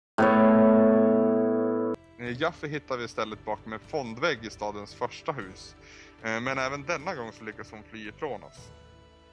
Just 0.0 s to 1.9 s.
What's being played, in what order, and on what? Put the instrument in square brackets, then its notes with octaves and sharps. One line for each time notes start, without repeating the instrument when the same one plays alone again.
[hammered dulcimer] A2 B3 C#5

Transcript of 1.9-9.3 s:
Eh, Jaffe hittar vi istället bakom en fondvägg i stadens första hus. Eh, men även denna gång så lyckas hon fly ifrån oss.